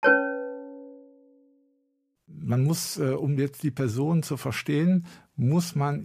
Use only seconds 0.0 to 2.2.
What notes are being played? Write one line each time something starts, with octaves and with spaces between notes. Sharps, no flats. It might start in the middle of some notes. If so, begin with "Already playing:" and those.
C#4 B4 C#5 A5